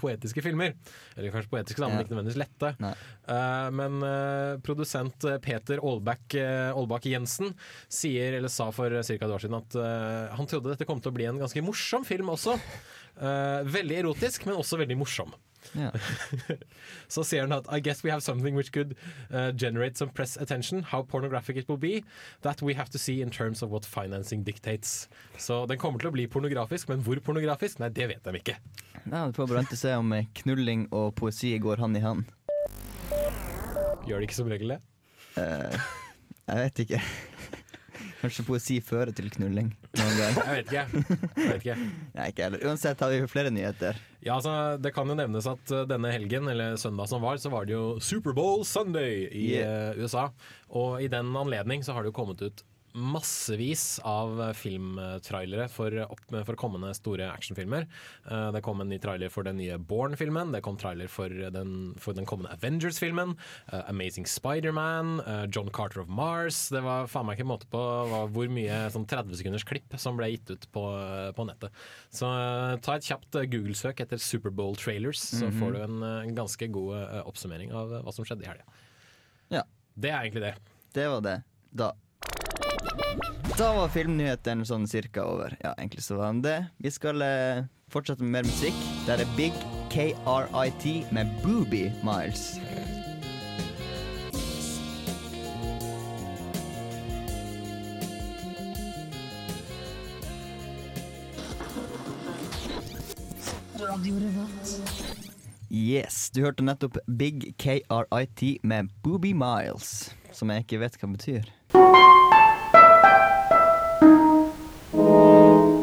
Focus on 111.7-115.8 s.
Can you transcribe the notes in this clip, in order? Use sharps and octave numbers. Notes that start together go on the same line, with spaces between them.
F#4
C6
A5
E5
G5
E5
D#4
E3 G#3 A3 D#4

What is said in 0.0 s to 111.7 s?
poetiske filmer. Eller kanskje poetiske, da, men ikke nødvendigvis lette. Nei. Eh, men uh, produsent eh, Peter Aalbakk uh, Jensen sier, eller sa for ca. et år siden at han trodde dette kom til å bli en ganske morsom film også. Veldig erotisk, men også veldig morsom. Så sier han at I guess we have something which could uh, generate some press attention. How pornographic it will be. That we have to see in terms of what financing dictates. Så den kommer til å bli pornografisk, men hvor pornografisk? Nei, det vet de ikke. Ja, det får bare se om eh, knulling og poesi går hand i hand. Gjør det ikke som regel det? Uh, jeg vet ikke. Kanskje poesi fører til knulling. Jeg vet ikke. Jeg vet ikke. Nei, ikke heller. Uansett har vi jo flere nyheter. Ja, altså, Det kan jo nevnes at uh, denne helgen, eller søndag som var, så var det jo Superbowl Sunday i Yeah. uh, USA. Og i den anledning så har det jo kommet ut massevis av filmtrailere for, for kommende store actionfilmer. Uh, det kom en ny trailer for den nye Born-filmen, det kom trailer for den, for den kommende Avengers-filmen, uh, Amazing Spider-Man, uh, John Carter of Mars. Det var faen meg ikke måte på hvor mye sånn 30 sekunders klipp som ble gitt ut på, på nettet. Så ta et kjapt Google-søk etter Superbowl-trailers, så får du en, en ganske god oppsummering av hva som skjedde i helga. Ja, Det er egentlig det. det var det. Da. Da var filmnyhetene sånn cirka over. Ja, egentlig så var den det. Vi skal eh, fortsette med mer musikk. Der er Big KRIT med Booby Miles. Yes, du hørte nettopp Big KRIT med Booby Miles, som jeg ikke vet hva betyr.